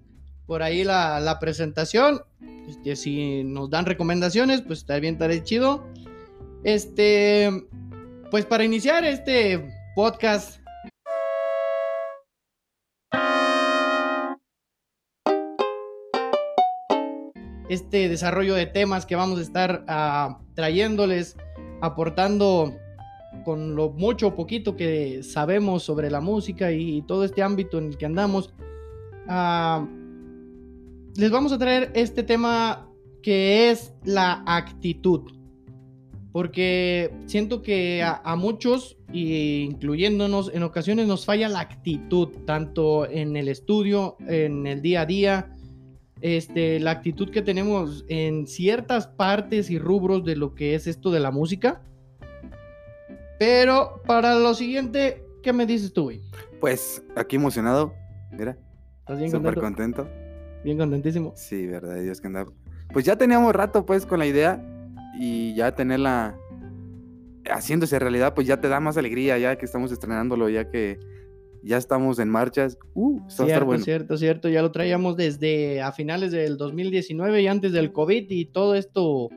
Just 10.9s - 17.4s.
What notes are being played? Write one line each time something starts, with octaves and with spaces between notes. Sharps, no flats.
C#5 E5
C4 C#4 F4 D#5
D#4 G4
G#4 C5
C4 A#4
D5
F#5
C#4 D#4 A4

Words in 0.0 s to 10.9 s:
Por ahí la, la presentación. Este, si nos dan recomendaciones, pues está bien, estaré chido. Este, pues para iniciar este podcast,